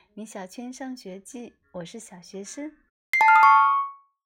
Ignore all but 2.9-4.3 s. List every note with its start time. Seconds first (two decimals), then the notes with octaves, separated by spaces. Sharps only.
3.13 C7
3.21 A5
3.28 F6
3.36 D#6
3.43 C#6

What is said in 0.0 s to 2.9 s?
米小圈上学记，我是小学生。